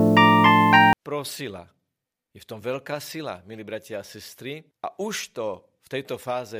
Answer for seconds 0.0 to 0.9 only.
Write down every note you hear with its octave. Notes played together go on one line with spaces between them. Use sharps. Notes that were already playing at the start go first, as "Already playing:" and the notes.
Already playing: A2 F3 A3 D4
A#5 D6
A5 C6
G5 A#5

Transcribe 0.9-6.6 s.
prosila. Je v tom veľká sila, milí bratia a sestry. A už to v tejto fáze